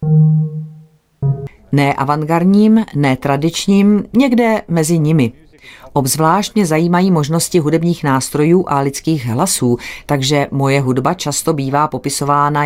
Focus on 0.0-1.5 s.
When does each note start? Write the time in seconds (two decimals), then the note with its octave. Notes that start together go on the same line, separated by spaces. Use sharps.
0.02 D#3
1.22 C#3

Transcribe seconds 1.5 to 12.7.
ne avantgardním, ne tradičním, někde mezi nimi. Obzvlášť mě zajímají možnosti hudebních nástrojů a lidských hlasů, takže moje hudba často bývá popisována